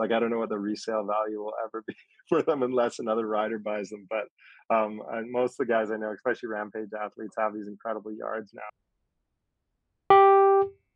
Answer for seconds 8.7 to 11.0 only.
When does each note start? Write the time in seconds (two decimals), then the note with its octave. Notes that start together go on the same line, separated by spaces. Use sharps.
10.10 G4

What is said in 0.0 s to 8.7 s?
Like, I don't know what the resale value will ever be for them unless another rider buys them. But um, most of the guys I know, especially rampage athletes, have these incredible yards now